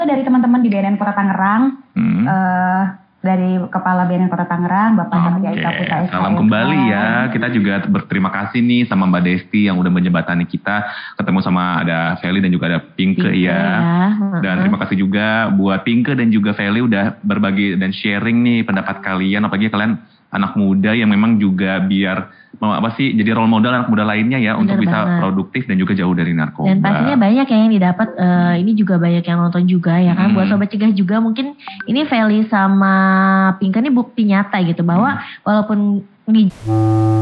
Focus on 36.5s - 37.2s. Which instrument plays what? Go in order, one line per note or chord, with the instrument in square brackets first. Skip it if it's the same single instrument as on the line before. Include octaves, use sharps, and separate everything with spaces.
[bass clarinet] A2